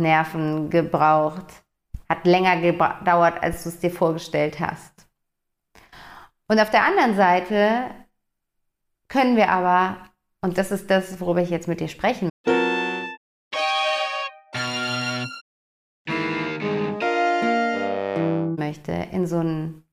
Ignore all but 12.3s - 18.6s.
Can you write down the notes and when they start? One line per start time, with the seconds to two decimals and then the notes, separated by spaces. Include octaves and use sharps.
12.47 F#3 C4 F4 A#4 B4 A5
13.54 C#5 D#5 G5
14.55 B2 F6
16.08 G#2 D#3 E3 A#3
16.61 G2 D#3 G#3
17.02 D4 F4 A#4 D#5 F5
17.42 A#3
17.75 G2
18.16 E3